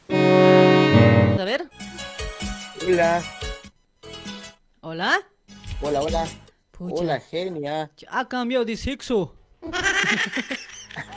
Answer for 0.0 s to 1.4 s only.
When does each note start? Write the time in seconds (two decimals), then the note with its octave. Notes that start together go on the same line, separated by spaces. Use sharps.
0.12 C#3 F#3 D#4
0.91 G2 A#2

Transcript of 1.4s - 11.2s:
a ver. Hola, ¿Hola? hola, hola. Pucha. Hola, genia. Ha cambiado de sexo.